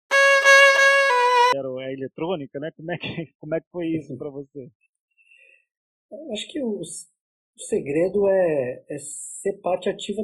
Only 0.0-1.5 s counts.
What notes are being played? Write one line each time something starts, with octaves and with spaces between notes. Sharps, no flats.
C#5
C#5
C#5
B4